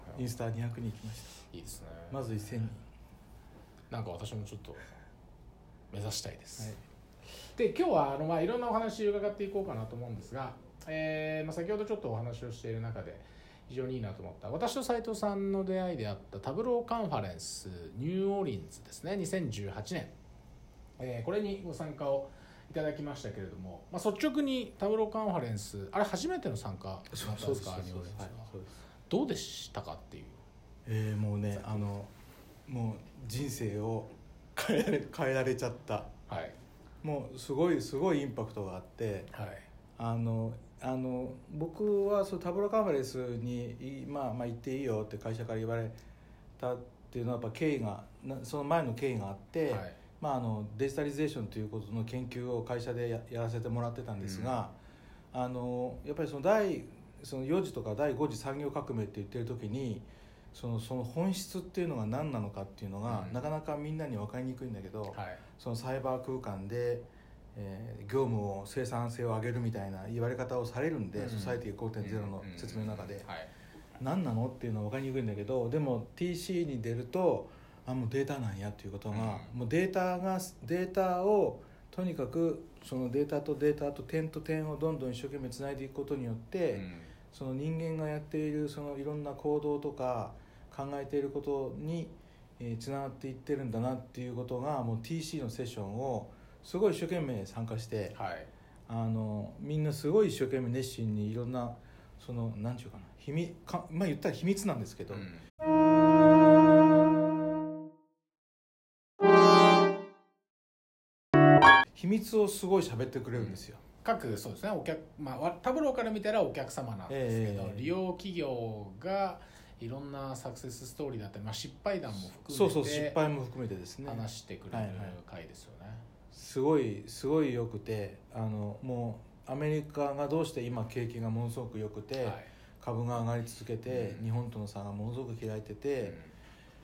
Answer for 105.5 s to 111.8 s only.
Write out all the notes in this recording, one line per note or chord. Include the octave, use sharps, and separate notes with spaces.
E3 D#4
F3 F#3 G#3 D4 D#4 G4
D3 E4 F#4
G5 A#5 C#6 G#6